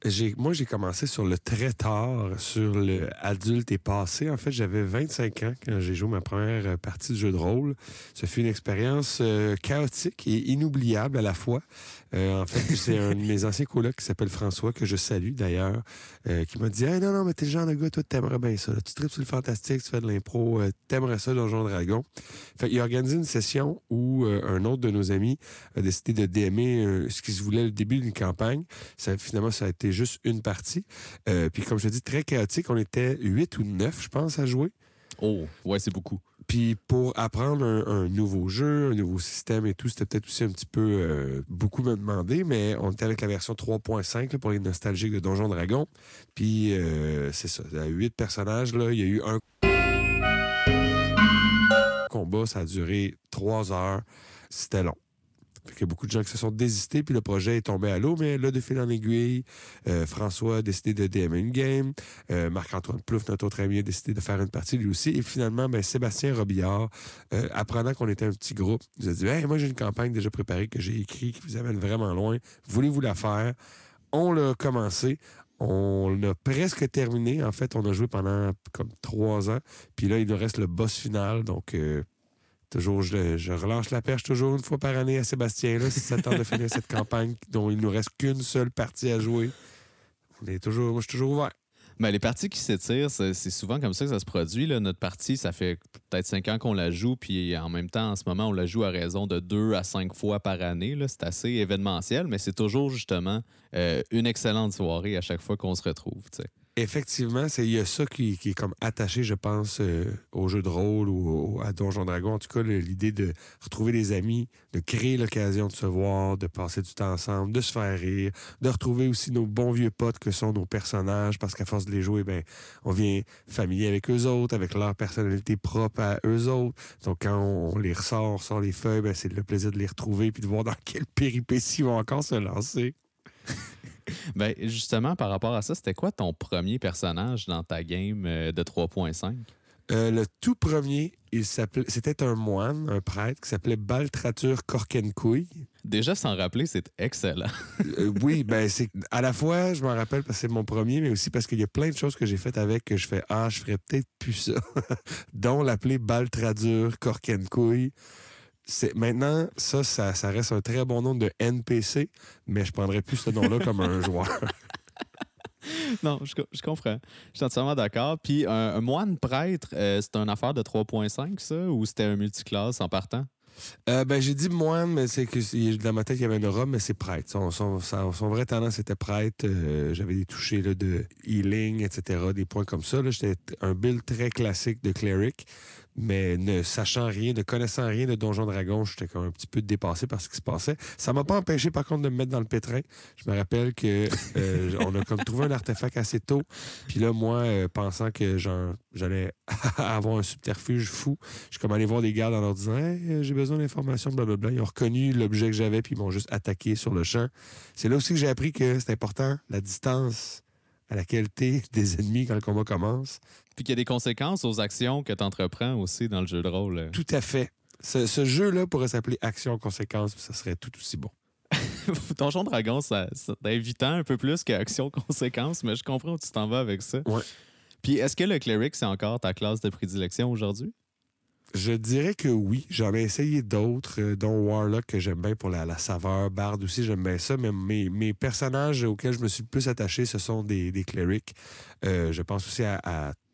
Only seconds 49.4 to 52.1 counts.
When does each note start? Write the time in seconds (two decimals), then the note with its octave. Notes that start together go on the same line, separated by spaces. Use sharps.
49.63 A1 F2 F4 G4 D#7
50.22 D#5 F#5
50.67 G1 G2 C4 G#4 D#7
51.17 G#3 A3 C6 F#6 C#7
51.70 C#5 D#5 G5 F6